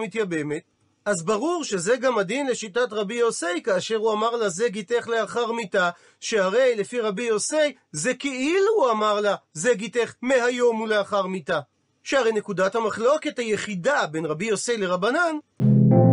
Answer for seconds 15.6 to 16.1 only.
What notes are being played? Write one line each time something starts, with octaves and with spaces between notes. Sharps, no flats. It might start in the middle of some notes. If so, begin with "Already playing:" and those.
Already playing: C3 E3 G#3
A#2 F3 A3 C4